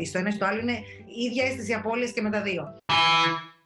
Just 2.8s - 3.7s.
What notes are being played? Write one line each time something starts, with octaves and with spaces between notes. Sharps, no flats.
E3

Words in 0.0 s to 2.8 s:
Στο ένα ή στο άλλο είναι η ίδια αίσθηση απώλειε και με τα δύο.